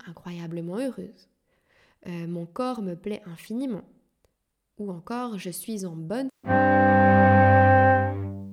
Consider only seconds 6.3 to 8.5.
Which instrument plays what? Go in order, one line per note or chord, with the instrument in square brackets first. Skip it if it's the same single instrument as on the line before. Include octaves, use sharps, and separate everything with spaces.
[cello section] G2 [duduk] C4